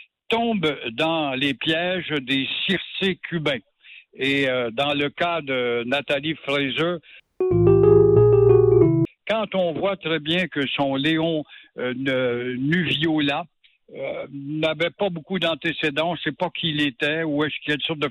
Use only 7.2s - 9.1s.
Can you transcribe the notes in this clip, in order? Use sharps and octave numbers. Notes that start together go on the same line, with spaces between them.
F#4
B1 A2 E3 F4
G4
G#4
A#1 A#2 G#4
G4
F#4
F4
C3 D#3 E4